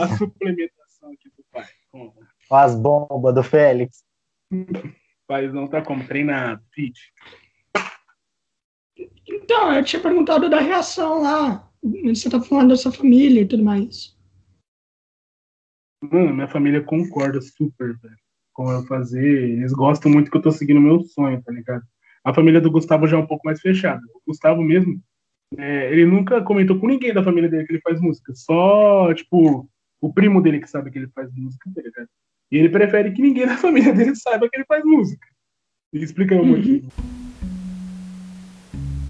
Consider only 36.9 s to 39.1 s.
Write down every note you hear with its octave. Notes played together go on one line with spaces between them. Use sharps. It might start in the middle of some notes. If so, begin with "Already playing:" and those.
B3
F#3
C#2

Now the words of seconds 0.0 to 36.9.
A suplementação aqui do pai. Como? As bombas do Félix. Pai não tá como treinado, fit. Então, eu tinha perguntado da reação lá. Você tá falando da sua família e tudo mais. Mano, minha família concorda super, velho, com eu fazer. Eles gostam muito que eu tô seguindo meu sonho, tá ligado? A família do Gustavo já é um pouco mais fechada. O Gustavo mesmo, é, ele nunca comentou com ninguém da família dele que ele faz música. Só, tipo, o primo dele que sabe que ele faz música, tá ligado? E ele prefere que ninguém da família dele saiba que ele faz música. E explica o motivo.